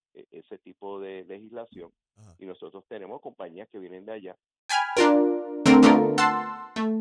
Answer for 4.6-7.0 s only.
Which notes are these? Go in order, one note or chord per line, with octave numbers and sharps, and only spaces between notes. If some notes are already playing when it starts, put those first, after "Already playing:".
G5 G#5 B5 F6
D4 F4 A#4
D3 A3 C4 A#4
D3 A3 B3 F4 A4 A#4
F#5 A5 C6 E6
A3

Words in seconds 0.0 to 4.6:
eh, ese tipo de legislación Ajá. y nosotros tenemos compañías que vienen de allá